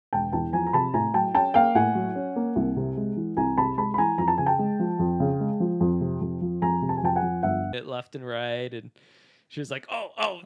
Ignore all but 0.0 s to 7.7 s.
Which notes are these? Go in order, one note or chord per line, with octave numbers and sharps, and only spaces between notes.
E1 G5 A5
E2 G5 A5
F3 G#5 A#5
A#5
C3 A5 B5
A2 G#5 A#5
F#3 G5 A5
C#4 G5 A5
A#3 F5 G5
A2 F#5 G#5
F#3
C#4
A#3
C2
C3
G#3
E3
C2 G#5 A#5
C3 A5 B5
G#3 A5 B5
B5
E3 G#5 A#5
F2 A#5
A5
C#3 G#5
G5 A5
G#3
F3
F2
C#3
G#3
F3
F2
C3
F2
F3
F2 G#5 A#5
C3
A5
G#5
F2 G5 A5
F#5 G#5
F3
G1 E5 F#5